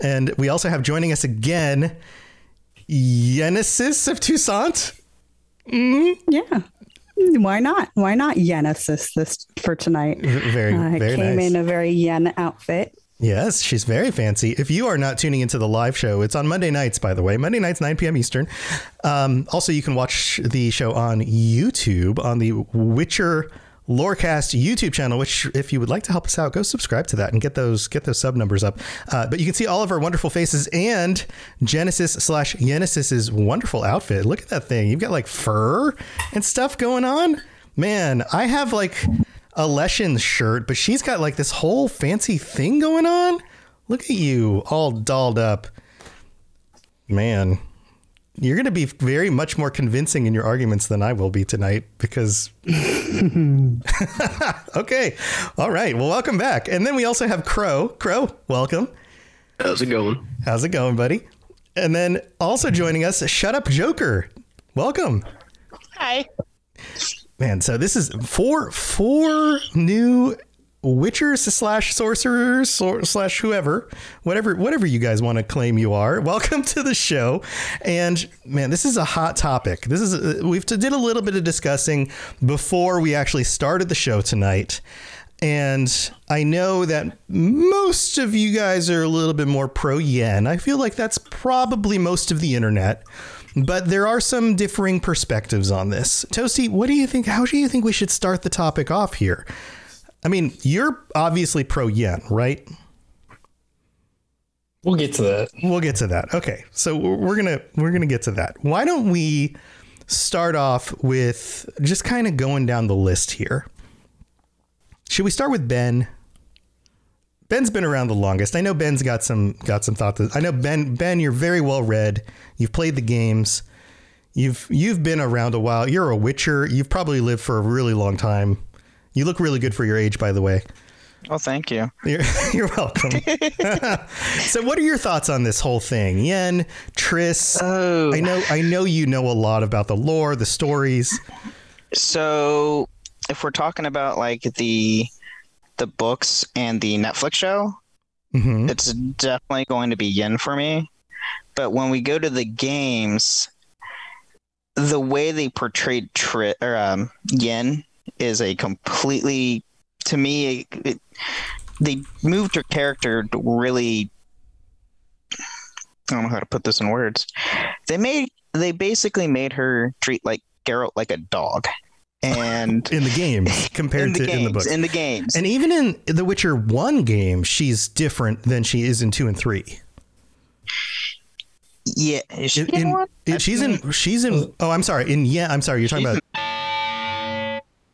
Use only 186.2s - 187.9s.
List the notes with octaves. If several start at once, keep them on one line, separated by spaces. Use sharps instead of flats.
C#5 A5